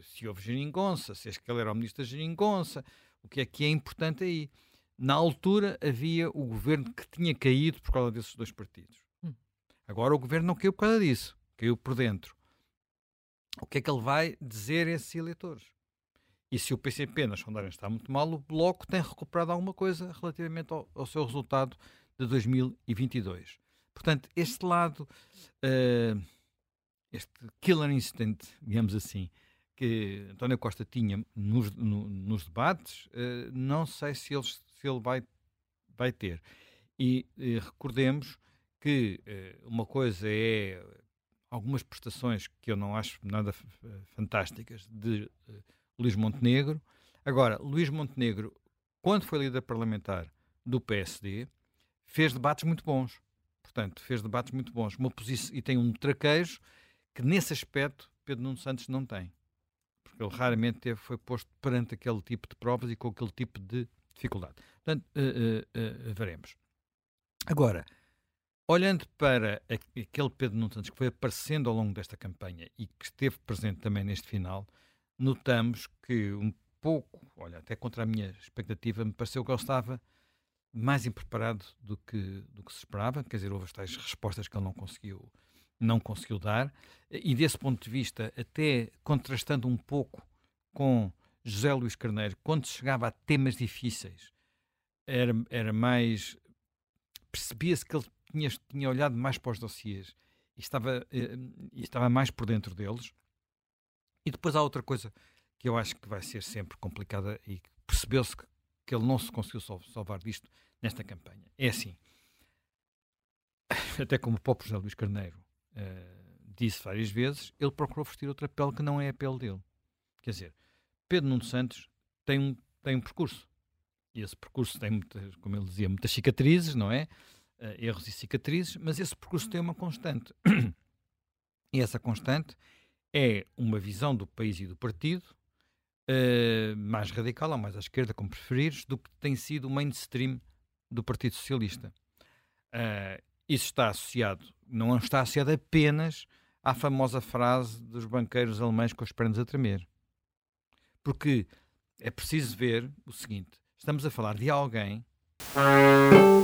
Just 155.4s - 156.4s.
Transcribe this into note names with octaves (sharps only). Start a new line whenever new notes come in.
C#3
G3 A4